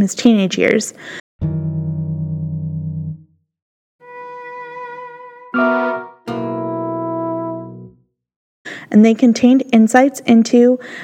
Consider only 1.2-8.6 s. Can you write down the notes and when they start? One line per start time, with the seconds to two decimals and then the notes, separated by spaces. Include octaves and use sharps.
1.41 F#2 D#3 E3
4.05 B4
5.54 B3 F#4 A#4 E5 D6 F6
6.28 B1 A#3 E4